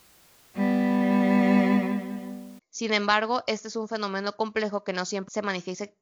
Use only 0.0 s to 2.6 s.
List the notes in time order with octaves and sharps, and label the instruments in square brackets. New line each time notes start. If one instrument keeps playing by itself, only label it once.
[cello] G3 B3